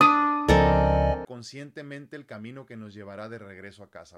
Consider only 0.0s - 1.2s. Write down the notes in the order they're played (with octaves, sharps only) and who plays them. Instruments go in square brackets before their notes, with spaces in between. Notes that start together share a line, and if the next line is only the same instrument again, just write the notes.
[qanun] D4 [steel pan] D#6
[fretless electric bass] C#2 F3 [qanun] C4 A4 A#4 [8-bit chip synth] D5 D#5 G#5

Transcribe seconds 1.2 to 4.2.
conscientemente el camino que nos llevará de regreso a casa.